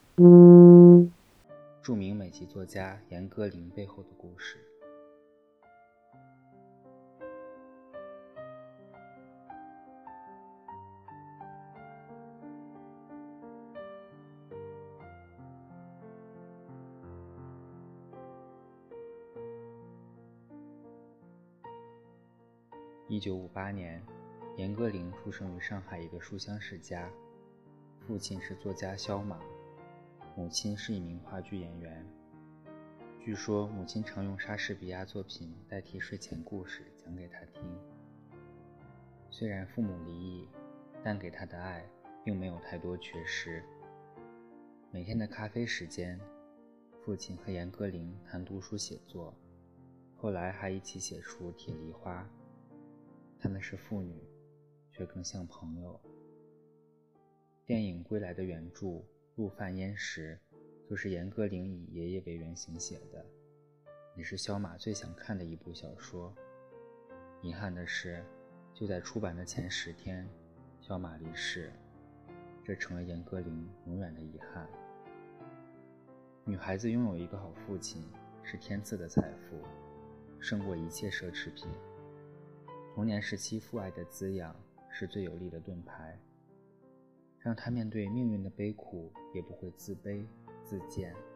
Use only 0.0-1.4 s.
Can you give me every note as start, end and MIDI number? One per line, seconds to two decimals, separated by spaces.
0.20 0.98 53